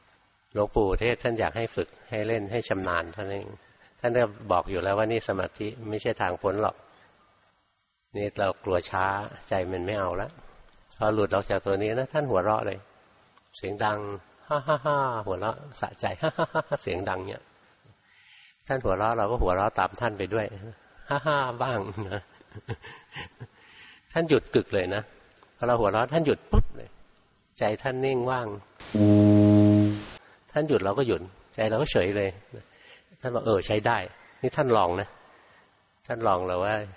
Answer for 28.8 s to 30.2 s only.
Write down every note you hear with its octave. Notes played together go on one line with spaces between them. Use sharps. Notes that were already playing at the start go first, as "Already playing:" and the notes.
G#2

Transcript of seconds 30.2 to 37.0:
ท่านหยุดเราก็หยุดใจเราก็เฉยเลยท่านบอกเออใช้ได้นี่ท่านลองนะท่านลองเราว่า